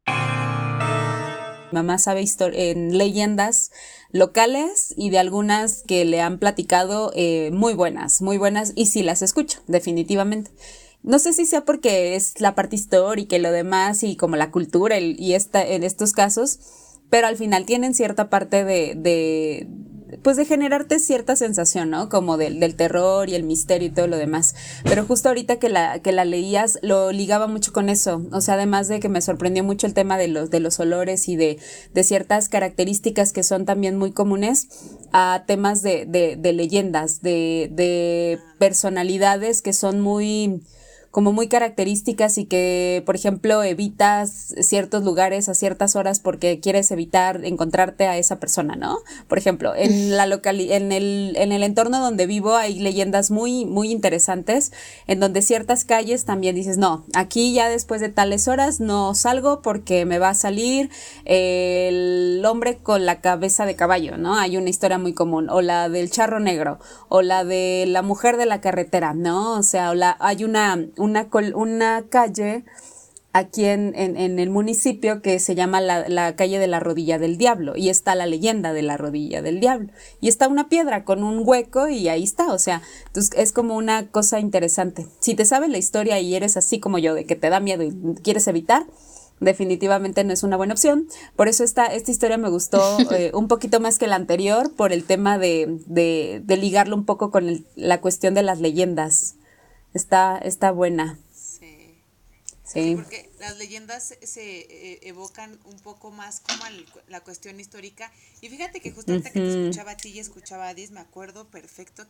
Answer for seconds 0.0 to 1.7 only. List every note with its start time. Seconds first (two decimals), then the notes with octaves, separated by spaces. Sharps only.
0.08 A#2 D3 C4 F#4 G5 G#5
0.28 G#5
0.80 D#4 A4 E5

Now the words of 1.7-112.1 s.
mamá sabe en leyendas locales y de algunas que le han platicado eh, muy buenas, muy buenas y sí las escucho, definitivamente. No sé si sea porque es la parte histórica y lo demás y como la cultura y esta, en estos casos, pero al final tienen cierta parte de, de pues de generarte cierta sensación, ¿no? Como del, del, terror y el misterio y todo lo demás. Pero justo ahorita que la, que la leías, lo ligaba mucho con eso. O sea, además de que me sorprendió mucho el tema de los, de los olores y de, de ciertas características que son también muy comunes a temas de, de, de leyendas, de, de personalidades que son muy como muy características y que, por ejemplo, evitas ciertos lugares a ciertas horas porque quieres evitar encontrarte a esa persona, ¿no? Por ejemplo, en la locali en el, en el entorno donde vivo hay leyendas muy, muy interesantes en donde ciertas calles también dices, no, aquí ya después de tales horas no salgo porque me va a salir el hombre con la cabeza de caballo, ¿no? Hay una historia muy común, o la del charro negro, o la de la mujer de la carretera, ¿no? O sea, la, hay una una, una calle aquí en, en, el municipio que se llama la, la, calle de la rodilla del diablo y está la leyenda de la rodilla del diablo y está una piedra con un hueco y ahí está, o sea, entonces es como una cosa interesante. Si te sabes la historia y eres así como yo, de que te da miedo y quieres evitar, definitivamente no es una buena opción. Por eso esta, esta historia me gustó eh, un poquito más que la anterior por el tema de, de, de ligarlo un poco con la cuestión de las leyendas está, está buena. Sí. sí. Porque las leyendas se, eh, evocan un poco más como la cuestión histórica. Y fíjate que justo ahorita que te escuchaba a ti y escuchaba a Dis, me acuerdo perfecto